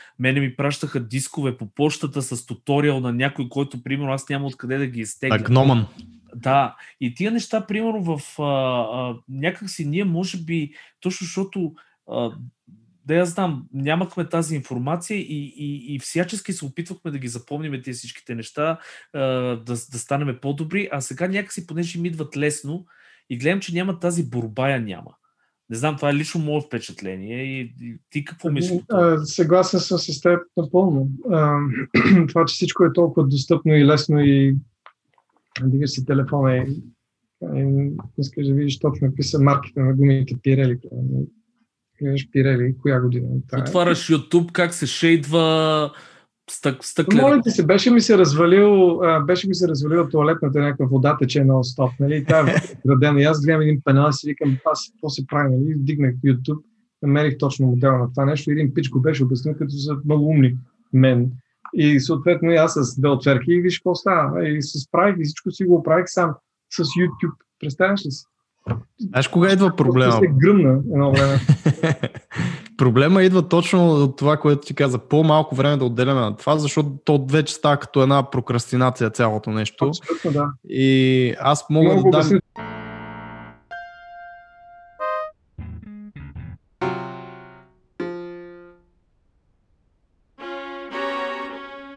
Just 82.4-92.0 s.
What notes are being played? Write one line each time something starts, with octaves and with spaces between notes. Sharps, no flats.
A#1 A3 A#5
F5 G6
C5 D#5
E2 A2 E3 F#3
G#3 A3
D2 C#3
D#1 E2 G2 C3
C3 F#3 F4 F#4
F3
C#4 F4
B3 C#4 F#4 G4 C#5 A#5
C#4